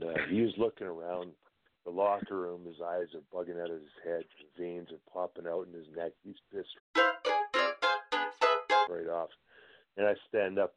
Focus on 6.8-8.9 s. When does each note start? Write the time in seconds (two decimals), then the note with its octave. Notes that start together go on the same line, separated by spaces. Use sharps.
6.95 E4 A4 C5 F5
7.25 B4 D5
7.29 G#4
7.54 C4 F4 G#4 D5
7.82 G#4 C5 F5 G#5
8.12 B3 D4 G#4
8.41 G#4 B4 E5 A5
8.70 G#4 C5 F5